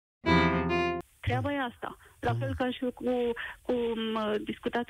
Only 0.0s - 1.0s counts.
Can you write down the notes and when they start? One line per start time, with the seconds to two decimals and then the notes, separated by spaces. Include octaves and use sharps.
0.25 E2 C3 F3 E4
0.69 F4